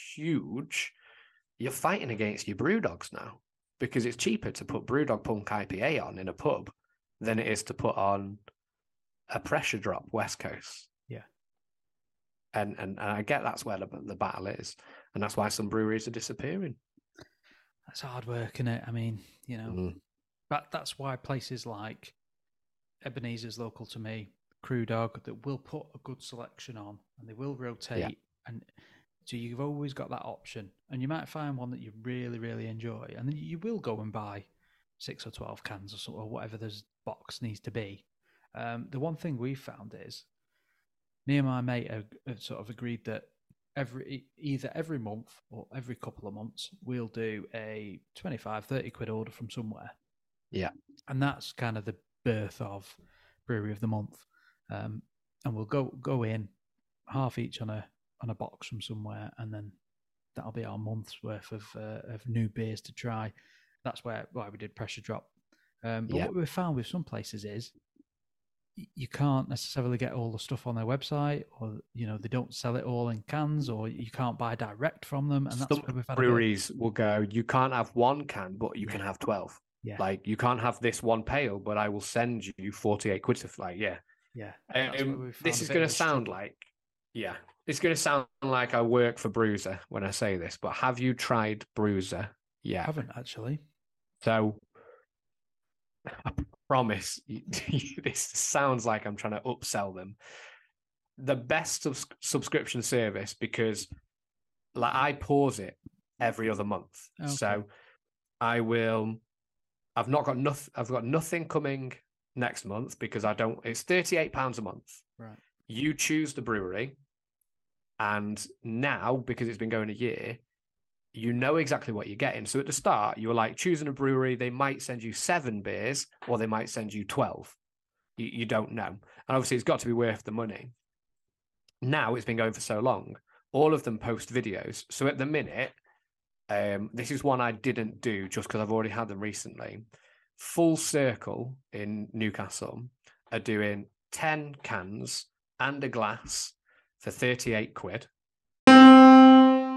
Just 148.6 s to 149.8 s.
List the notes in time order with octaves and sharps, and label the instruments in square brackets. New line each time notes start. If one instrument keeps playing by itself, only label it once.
[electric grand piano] C4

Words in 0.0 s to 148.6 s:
huge. You're fighting against your BrewDogs now because it's cheaper to put BrewDog Punk IPA on in a pub than it is to put on a pressure drop West Coast. Yeah. And and, and I get that's where the, the battle is, and that's why some breweries are disappearing. That's hard work, isn't it? I mean, you know, Mm. That that's why places like Ebenezer's local to me, Crew Dog, that will put a good selection on and they will rotate. And so you've always got that option. And you might find one that you really, really enjoy. And then you will go and buy six or 12 cans or, so, or whatever this box needs to be. Um, the one thing we've found is me and my mate have, have sort of agreed that every either every month or every couple of months we'll do a 25 30 quid order from somewhere Yeah. and that's kind of the birth of brewery of the month um, and we'll go go in half each on a on a box from somewhere and then that'll be our month's worth of uh, of new beers to try that's where why we did pressure drop um, but Yeah. what we found with some places is you can't necessarily get all the stuff on their website or you know they don't sell it all in cans or you can't buy direct from them and that's Some where we've had breweries will go, you can't have one can, but you can have 12. Yeah. Like, you can't have this one pail, but I will send you 48 quid to, like, yeah. yeah Um, this is going to sound like, yeah, it's going to sound like I work for Brewser when I say this, but have you tried Brewser? I Yeah. haven't actually So I promise you, this sounds like I'm trying to upsell them. The best subs- subscription service because like I pause it every other month. Okay. So I will I've not got nothing I've got nothing coming next month because I don't it's 38 pounds a month. right You choose the brewery and now because it's been going a year you know exactly what you're getting. So at the start, you were like choosing a brewery, they might send you seven beers or they might send you 12. You, you don't know. And obviously, it's got to be worth the money. Now it's been going for so long, all of them post videos. So at the minute, um, this is one I didn't do just because I've already had them recently. Full Circle in Newcastle are doing 10 cans and a glass for 38 quid.